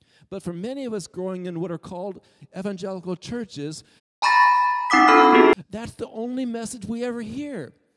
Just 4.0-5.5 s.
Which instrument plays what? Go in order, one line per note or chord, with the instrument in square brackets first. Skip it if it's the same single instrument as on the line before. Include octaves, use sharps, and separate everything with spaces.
[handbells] G#5 A#5 B5 C#6 A6 A#6
C4 D#4 F#5 D6 D#6 B6
D4 F4 A4 B5 F6
B3 D#4 F4 F#4 G#4